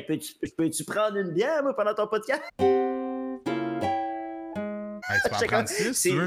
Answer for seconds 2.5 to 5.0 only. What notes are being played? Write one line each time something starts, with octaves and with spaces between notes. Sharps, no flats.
C4 G4 F#5
C#3 A#3 E4 F4 A4
E4 C#5 E5 G5
G#3